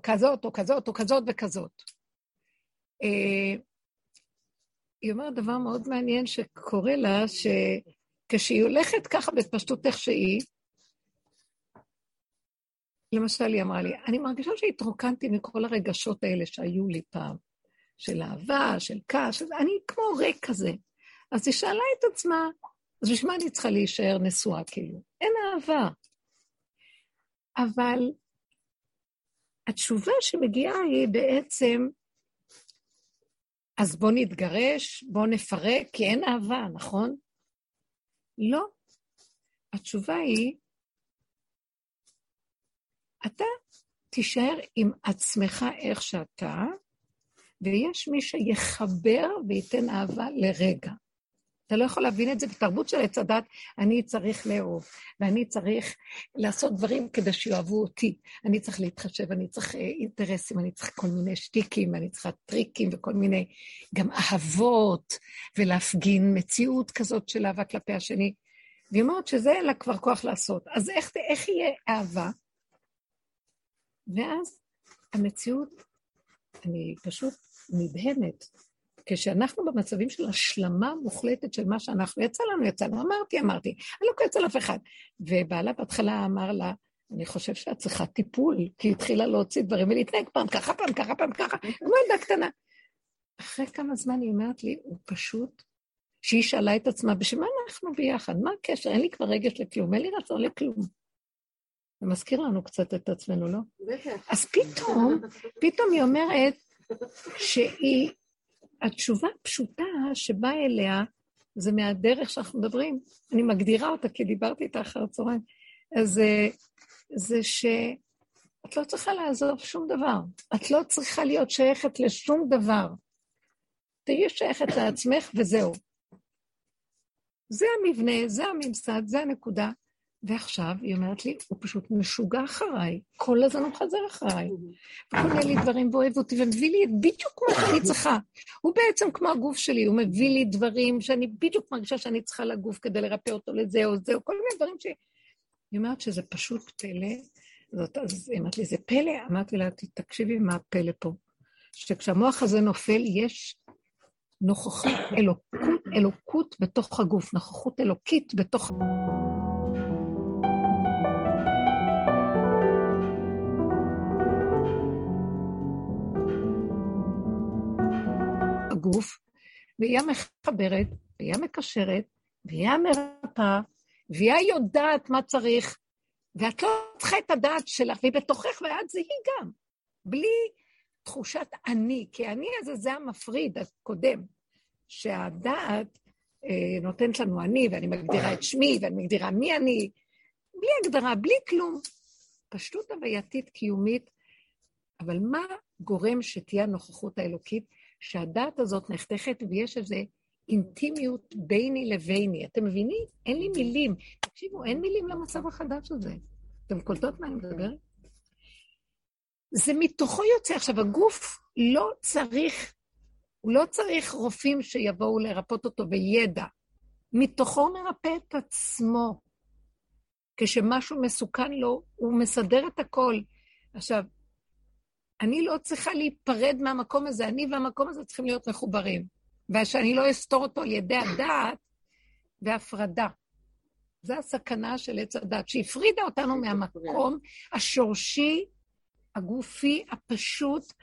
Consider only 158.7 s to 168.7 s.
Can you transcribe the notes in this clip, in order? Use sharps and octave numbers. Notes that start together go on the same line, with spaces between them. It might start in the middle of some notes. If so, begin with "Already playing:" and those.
Already playing: E2 F#3
F#3 F#5
E2
E1
G1
E3
G3
G1 G5
G5
F#2
F#5
E3
D5
B1 E5
F#5
B2
G5
F#3
E5
B2 D5
F#3 A4
B4
A4
F#3 G4
F#1
F#1
B2
E4
E2 F#4
F#1
G4
F#4
F#1 G4
G4
C#3 A4
C#3
F#3
C#3
C#3
E1
E3 G4
A2
G3
B1
A2
A2
A2 F#4
B1
F#4
B1
F#4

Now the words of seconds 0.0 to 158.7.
כזאת או כזאת או כזאת וכזאת. אה, היא אומרת דבר מאוד מעניין שקורה לה, שכשהיא הולכת ככה בפשטות איך שהיא, למשל, היא אמרה לי, אני מרגישה שהתרוקנתי מכל הרגשות האלה שהיו לי פעם, של אהבה, של כעס, אני כמו ריק כזה. אז היא שאלה את עצמה, אז בשביל מה אני צריכה להישאר נשואה, כאילו? אין אהבה. אבל התשובה שמגיעה היא בעצם, אז בוא נתגרש, בוא נפרק, כי אין אהבה, נכון? לא. התשובה היא, אתה תישאר עם עצמך איך שאתה, ויש מי שיחבר וייתן אהבה לרגע. אתה לא יכול להבין את זה בתרבות של עץ הדת, אני צריך לאהוב, ואני צריך לעשות דברים כדי שיאהבו אותי. אני צריך להתחשב, אני צריך אה, אינטרסים, אני צריך כל מיני שטיקים, אני צריכה טריקים וכל מיני, גם אהבות, ולהפגין מציאות כזאת של אהבה כלפי השני. והיא אומרת שזה אין לה כבר כוח לעשות. אז איך, איך יהיה אהבה? ואז המציאות, אני פשוט נדהמת. כשאנחנו במצבים של השלמה מוחלטת של מה שאנחנו, יצא לנו, יצא לנו, אמרתי, אמרתי, אני לא כועץ על אף אחד. ובעלה בהתחלה אמר לה, אני חושב שאת צריכה טיפול, כי היא התחילה להוציא דברים ולהתנהג פעם ככה, פעם ככה, פעם ככה, כמו ילדה קטנה. אחרי כמה זמן היא אומרת לי, הוא פשוט, שהיא שאלה את עצמה, בשביל מה אנחנו ביחד? מה הקשר? אין לי כבר רגש לכלום, אין לי רצון לכלום. זה מזכיר לנו קצת את עצמנו, לא? בטח. אז פתאום, פתאום היא אומרת שהיא, התשובה הפשוטה שבאה אליה, זה מהדרך שאנחנו מדברים. אני מגדירה אותה כי דיברתי איתה אחר הצהריים. אז אה, זה שאת לא צריכה לעזוב שום דבר. את לא צריכה להיות שייכת לשום דבר. תהיי שייכת לעצמך וזהו. זה המבנה, זה הממסד, זה הנקודה. ועכשיו היא אומרת לי, הוא פשוט משוגע אחריי, כל הזמן הוא חזר אחריי. וקונה לי דברים ואוהב אותי ומביא לי בדיוק כמו שאני צריכה. הוא בעצם כמו הגוף שלי, הוא מביא לי דברים שאני בדיוק מרגישה שאני צריכה לגוף כדי לרפא אותו לזה או זה, או כל מיני דברים ש... היא אומרת שזה פשוט פלא. זאת, אז היא אמרת לי, זה פלא? אמרתי לה, תקשיבי מה הפלא פה. שכשהמוח הזה נופל, יש נוכחות, אלוקות, אלוקות בתוך הגוף, נוכחות אלוקית בתוך